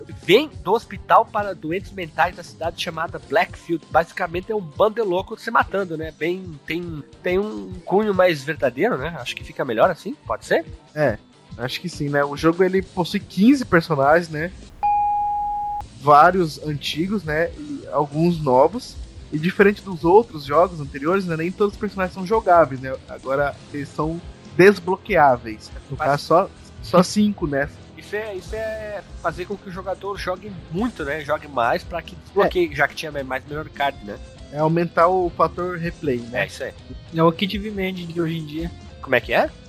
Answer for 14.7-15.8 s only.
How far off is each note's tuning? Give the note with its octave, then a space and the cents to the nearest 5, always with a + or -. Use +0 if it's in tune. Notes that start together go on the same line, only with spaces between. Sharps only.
G#5 -10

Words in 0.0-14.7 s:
vem do hospital para doentes mentais da cidade chamada Blackfield. Basicamente é um bando de louco se matando, né? Bem tem tem um cunho mais verdadeiro, né? Acho que fica melhor assim, pode ser? Acho que sim, né? O jogo ele possui 15 personagens, né?